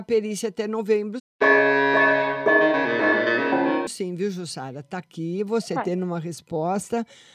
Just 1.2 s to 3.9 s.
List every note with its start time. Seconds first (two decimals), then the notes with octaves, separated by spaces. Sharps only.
1.41 C#3 G#4 D#5 C#6
1.93 G#4 D#5 C#6
2.46 D#3 G#4 D#5 C#6
2.60 D#3
2.73 C#3
2.86 A#2
2.99 G#2 G#4 D#5 C#6
3.13 A#2
3.26 A#2
3.39 C#3
3.52 F3 C#4 F4 C#5 G#5
3.65 D#3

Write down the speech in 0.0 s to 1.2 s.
a perícia até novembro,